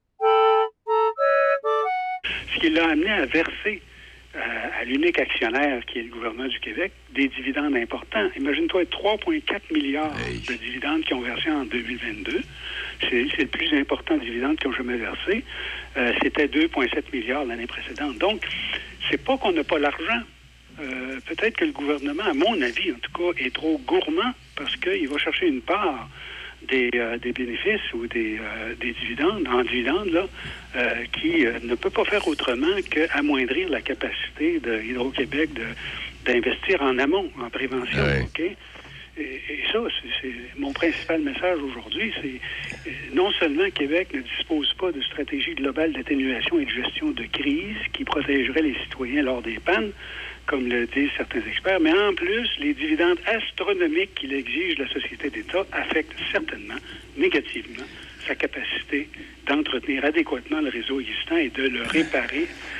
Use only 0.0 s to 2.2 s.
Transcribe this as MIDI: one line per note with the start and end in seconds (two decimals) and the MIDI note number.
0.20 0.62 69
0.20 0.62 79
0.20 0.62 83
0.85 1.07 69
0.85 1.07 82
1.18 1.53 71
1.18 1.53 73
1.18 1.53 75
1.18 1.53 88
1.62 1.83 69
1.62 1.83 74
1.62 1.83 86
1.84 2.15 78